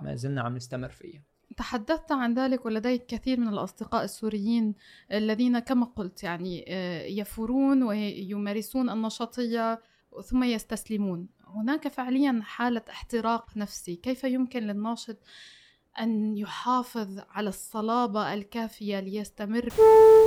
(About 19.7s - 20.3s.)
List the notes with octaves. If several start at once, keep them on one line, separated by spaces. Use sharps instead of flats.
A4